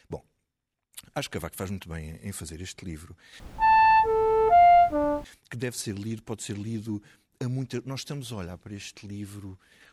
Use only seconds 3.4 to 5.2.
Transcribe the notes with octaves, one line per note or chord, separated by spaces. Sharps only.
A5
A4
F5
D4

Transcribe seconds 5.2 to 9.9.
que deve ser lido, pode ser lido a muita. Nós estamos a olhar para este livro